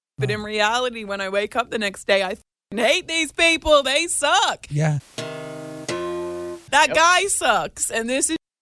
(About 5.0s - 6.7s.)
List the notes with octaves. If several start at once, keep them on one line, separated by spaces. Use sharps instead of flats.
C3 D#3
F2 F3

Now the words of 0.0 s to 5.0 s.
But in reality, when I wake up the next day, I hate these people. They suck. yeah.